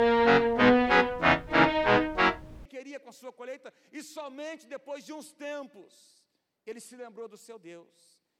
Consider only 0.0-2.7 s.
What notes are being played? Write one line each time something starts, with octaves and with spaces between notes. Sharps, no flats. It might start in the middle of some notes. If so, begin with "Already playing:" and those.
Already playing: A#3
C#3 F#3 C#4 F#4
B2 G#3 B3 D#4
F#3 C#4 G#4 B4
E2 C#3 E3 B3 D#4
C#3 E3 A#3 C#4 D#4
B2 G#3 B3
F#3 A#3 C#4 E4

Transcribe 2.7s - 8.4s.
queria com a sua colheita, e somente depois de uns tempos, ele se lembrou do seu Deus,